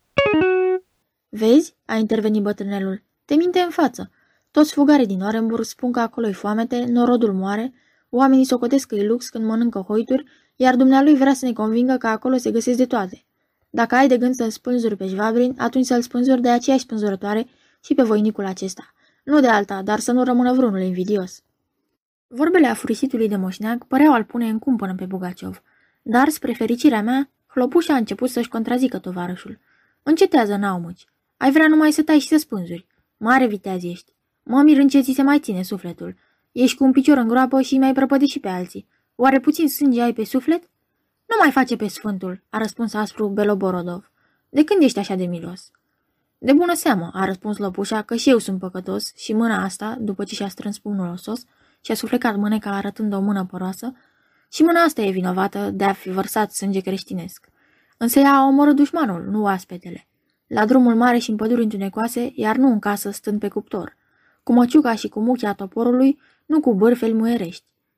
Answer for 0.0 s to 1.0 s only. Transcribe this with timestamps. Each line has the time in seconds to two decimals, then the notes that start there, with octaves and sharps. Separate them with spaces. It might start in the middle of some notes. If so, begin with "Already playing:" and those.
0.18 C#5
0.26 G#4
0.34 D#4
0.41 F#4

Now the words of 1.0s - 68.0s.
Vezi? a intervenit bătrânelul. Te minte în față. Toți fugarii din Orenburg spun că acolo-i foamete, norodul moare, oamenii socotesc că-i lux când mănâncă hoituri, iar dumnealui vrea să ne convingă că acolo se găsesc de toate. Dacă ai de gând să-l spânzuri pe Jvabrin, atunci să-l spânzuri de aceeași spânzurătoare și pe voinicul acesta. Nu de alta, dar să nu rămână vreunul invidios. Vorbele afurisitului de moșneag păreau al pune în cumpănă pe Bugaciov, dar, spre fericirea mea, Hlopușa a început să-și contrazică tovarășul. Încetează, naumuci. Ai vrea numai să tai și să spânzuri. Mare viteaz ești. Mă mir în ce ți se mai ține sufletul. Ești cu un picior în groapă și mai prăpădit și pe alții. Oare puțin sânge ai pe suflet? Nu mai face pe sfântul, a răspuns aspru Beloborodov. De când ești așa de milos? De bună seamă, a răspuns lăpușa, că și eu sunt păcătos și mâna asta, după ce și-a strâns pumnul osos și a suflecat mâneca arătând o mână poroasă, și mâna asta e vinovată de a fi vărsat sânge creștinesc. Însă ea a omorât dușmanul, nu aspetele. La drumul mare și în păduri întunecoase, iar nu în casă stând pe cuptor. Cu măciuca și cu muchia toporului, nu cu bârfeli muierești.